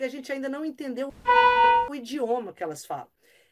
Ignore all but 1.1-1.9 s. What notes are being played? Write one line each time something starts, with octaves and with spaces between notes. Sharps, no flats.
B4 B5
A#5
B5
A#5